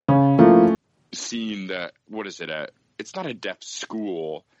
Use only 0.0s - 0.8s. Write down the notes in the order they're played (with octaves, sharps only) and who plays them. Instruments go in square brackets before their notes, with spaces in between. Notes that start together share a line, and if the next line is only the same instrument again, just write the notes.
[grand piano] C#3 [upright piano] C#4
[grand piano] F3 A#3 E4 [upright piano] A3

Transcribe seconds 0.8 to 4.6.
seeing the, what is it at? It's not a deaf school.